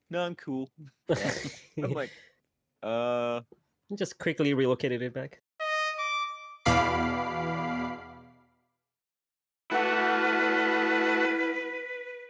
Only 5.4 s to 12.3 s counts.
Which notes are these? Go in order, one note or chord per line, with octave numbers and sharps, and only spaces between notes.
D#5
D6
E2 B2 F5 B5 D6 C7
A3 E4 F#4 B4 F#5